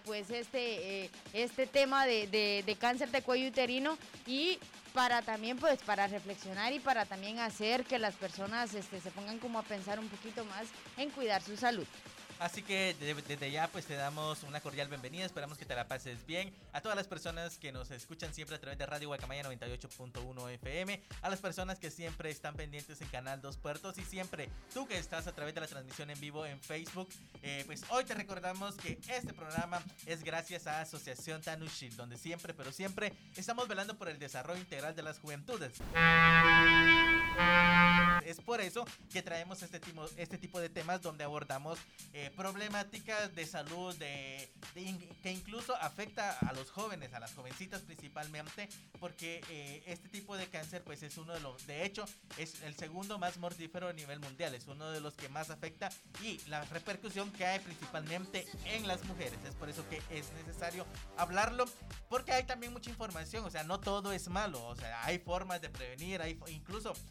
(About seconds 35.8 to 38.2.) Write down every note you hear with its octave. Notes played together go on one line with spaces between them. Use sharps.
E3
E4
F3